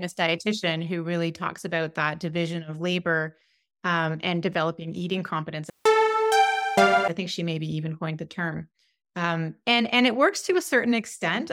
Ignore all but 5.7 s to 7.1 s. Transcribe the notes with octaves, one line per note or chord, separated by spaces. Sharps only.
A4
G5
G3 F5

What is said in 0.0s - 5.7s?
dietitian who really talks about that division of labor um, and developing eating competence.